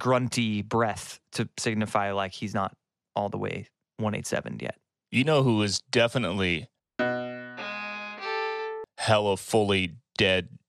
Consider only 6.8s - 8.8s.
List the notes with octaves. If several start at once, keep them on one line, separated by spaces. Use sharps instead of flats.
B2
G#3
G4 A4